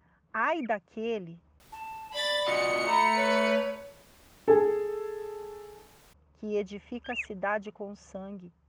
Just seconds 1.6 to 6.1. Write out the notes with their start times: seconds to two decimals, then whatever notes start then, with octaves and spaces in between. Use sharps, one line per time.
1.72 A5
2.13 D5 B5 A6
2.48 F4 F#4 D#5 C#7
2.87 A3 A#5 B5
3.17 B4 C#5
4.48 G#4 A4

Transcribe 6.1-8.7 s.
que edifica a cidade com sangue